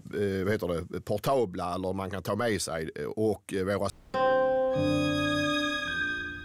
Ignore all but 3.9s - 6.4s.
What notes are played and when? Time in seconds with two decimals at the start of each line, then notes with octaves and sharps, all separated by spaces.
4.14 D2 C4
4.76 F#2 D3 D4 D#6 G#6
5.85 A#1 E2 G6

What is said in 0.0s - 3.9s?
vad heter det, portabla eller man kan ta med sig och våra